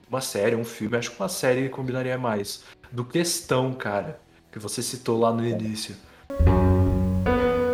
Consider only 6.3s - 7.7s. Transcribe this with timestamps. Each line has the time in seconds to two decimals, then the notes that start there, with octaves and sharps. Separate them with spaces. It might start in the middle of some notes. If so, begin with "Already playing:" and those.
Already playing: C#4
6.39 E2
6.46 F#2
6.86 F#2
7.26 E2 B3